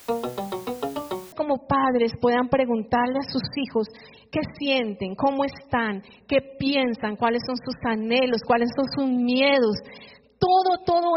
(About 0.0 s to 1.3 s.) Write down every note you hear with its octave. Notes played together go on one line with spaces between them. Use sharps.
A#3
B2
G3
F#3
B3
C#3
D4
F#3